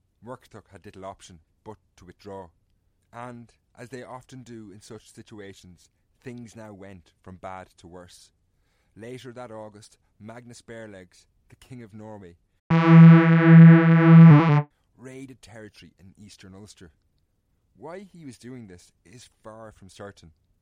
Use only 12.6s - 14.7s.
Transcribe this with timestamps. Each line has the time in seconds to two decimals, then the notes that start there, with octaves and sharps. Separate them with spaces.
12.70 E3
14.31 D3
14.40 E3
14.49 D3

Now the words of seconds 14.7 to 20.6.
raided territory in eastern Ulster. Why he was doing this is far from certain,